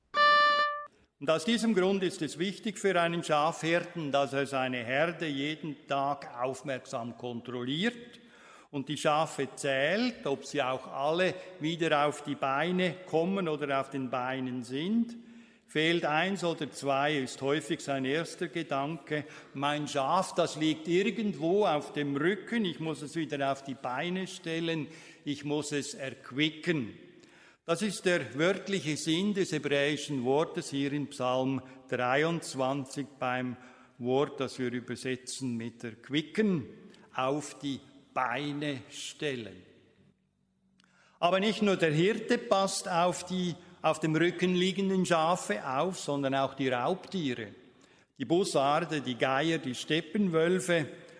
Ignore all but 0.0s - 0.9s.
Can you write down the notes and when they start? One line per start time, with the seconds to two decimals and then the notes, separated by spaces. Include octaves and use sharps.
0.16 D5